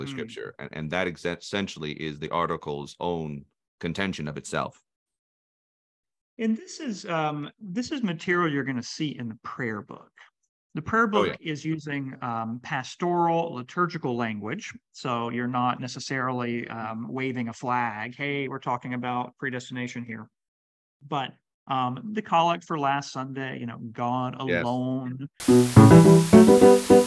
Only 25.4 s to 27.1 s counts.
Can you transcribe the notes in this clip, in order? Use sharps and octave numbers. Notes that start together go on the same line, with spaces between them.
B2
A2 C#3
E3 G3
E3 G3
F#3 A3
G3 B3
G3 B3
G3 B3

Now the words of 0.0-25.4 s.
Holy Scripture, and, and that ex- essentially is the article's own contention of itself. And this is um, this is material you're going to see in the prayer book. The prayer book oh, yeah. is using um, pastoral liturgical language. So you're not necessarily um, waving a flag. Hey, we're talking about predestination here. But um, the collect for last Sunday, you know, God alone yes.